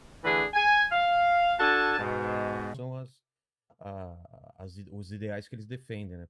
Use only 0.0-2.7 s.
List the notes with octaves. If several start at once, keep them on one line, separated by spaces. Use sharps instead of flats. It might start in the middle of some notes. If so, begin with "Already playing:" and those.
D3 E3 A3 D4 G#4 B4
G#5
F5
D4 F#4 A4 G#5 A5
G#2 B2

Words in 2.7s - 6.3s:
são as, a- as os ideais que eles defendem, né?